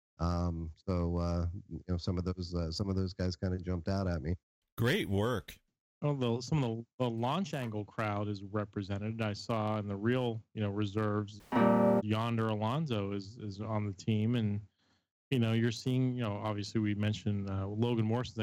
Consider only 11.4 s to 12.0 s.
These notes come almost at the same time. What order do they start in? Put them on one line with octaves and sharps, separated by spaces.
F2 A#2 G3